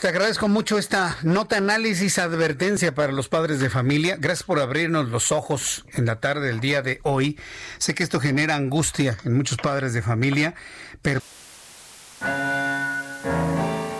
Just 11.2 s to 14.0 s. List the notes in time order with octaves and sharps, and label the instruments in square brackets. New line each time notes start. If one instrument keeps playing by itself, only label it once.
[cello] C#3 F5 [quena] F#6
[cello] E2 C#3 [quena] A#4
[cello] A3 G4 [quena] A#5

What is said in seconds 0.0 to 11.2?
te agradezco mucho esta nota análisis advertencia para los padres de familia. Gracias por abrirnos los ojos en la tarde del día de hoy. Sé que esto genera angustia en muchos padres de familia, pero